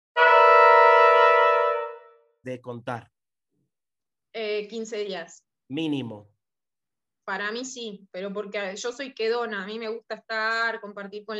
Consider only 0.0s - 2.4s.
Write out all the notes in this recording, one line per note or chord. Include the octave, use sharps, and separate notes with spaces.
A#4 B4 D5 E5 A#5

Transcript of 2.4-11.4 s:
de contar? 15 días. Mínimo. Para mí sí, pero porque yo soy quedona, a mí me gusta estar, compartir con